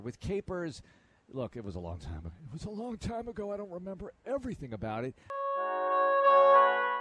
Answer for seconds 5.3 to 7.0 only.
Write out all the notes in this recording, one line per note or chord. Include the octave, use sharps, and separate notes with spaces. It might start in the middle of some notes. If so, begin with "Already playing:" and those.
Already playing: C#5
G#3 D#4 F#4
C#5
A3 C#4 F#4 C#5
B4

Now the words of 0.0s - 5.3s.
With Capers, look, it was a long time ago. It was a long time ago. I don't remember everything about it,